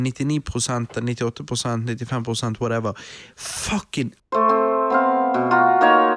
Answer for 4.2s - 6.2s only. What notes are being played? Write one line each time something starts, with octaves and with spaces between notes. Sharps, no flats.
A3 C5
C4
B3 C4 F5
B2
F4 F#4 A#5
A#3 D#4 C#5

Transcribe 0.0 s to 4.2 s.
98% 95% whatever. Fucking